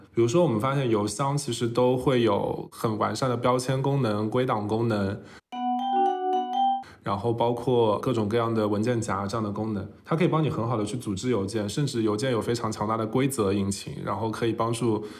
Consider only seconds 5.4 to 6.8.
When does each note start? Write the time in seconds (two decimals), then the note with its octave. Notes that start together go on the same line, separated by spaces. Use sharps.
5.52 B3 F#5
5.79 G5
5.93 D4 F#4
6.06 F#5
6.33 B3 F#5
6.53 G5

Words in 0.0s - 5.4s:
比如说，我们发现邮箱其实都会有很完善的标签功能、归档功能。